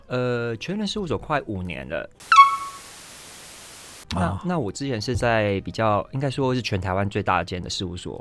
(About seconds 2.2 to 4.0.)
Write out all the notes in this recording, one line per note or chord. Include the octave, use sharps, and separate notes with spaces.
C#6 E6